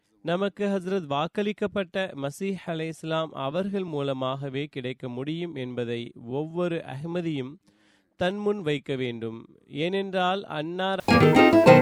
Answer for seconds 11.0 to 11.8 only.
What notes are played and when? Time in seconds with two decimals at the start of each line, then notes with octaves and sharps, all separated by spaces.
11.08 E2 A#3 G#5
11.20 D#3 A4
11.35 C4 D#4 F4 A4
11.53 E4
11.66 B2 D#3 F#3 C5 A5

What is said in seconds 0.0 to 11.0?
நமக்கு ஹசரத் வாக்களிக்கப்பட்ட மசீஹ் அலை இஸ்லாம் அவர்கள் மூலமாகவே கிடைக்க முடியும் என்பதை ஒவ்வொரு அஹ்மதியும் தன் முன் வைக்க வேண்டும். ஏனென்றால் அன்னார்